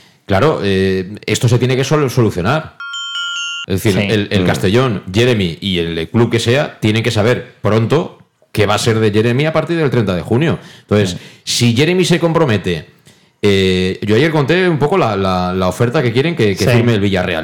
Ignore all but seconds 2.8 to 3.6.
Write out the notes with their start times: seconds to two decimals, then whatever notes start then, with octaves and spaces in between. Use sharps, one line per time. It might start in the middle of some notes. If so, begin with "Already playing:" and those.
Already playing: C#6 F6
2.93 G7
3.15 F6 F#7
3.36 F7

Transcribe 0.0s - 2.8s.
claro, esto se tiene que solucionar.